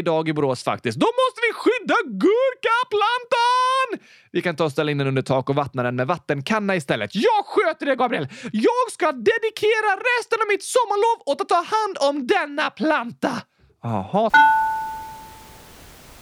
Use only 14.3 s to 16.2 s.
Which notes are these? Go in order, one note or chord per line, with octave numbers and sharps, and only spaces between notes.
A5 F#6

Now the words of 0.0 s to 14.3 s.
idag i Borås faktiskt. Då måste vi gurkaplantan! Vi kan ta och ställa in den under tak och vattna den med vattenkanna istället. Jag sköter det, Gabriel! Jag ska dedikera resten av mitt sommarlov åt att ta hand om denna planta! Aha,